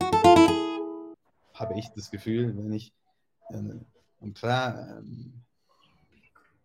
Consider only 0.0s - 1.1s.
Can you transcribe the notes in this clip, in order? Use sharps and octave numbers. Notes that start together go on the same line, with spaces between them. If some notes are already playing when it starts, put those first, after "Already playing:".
F#4
A4
F4
E4
G#4